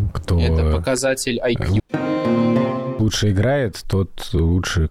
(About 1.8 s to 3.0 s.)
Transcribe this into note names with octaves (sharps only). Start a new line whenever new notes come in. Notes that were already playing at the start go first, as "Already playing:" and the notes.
D#3 C4
A#2
C3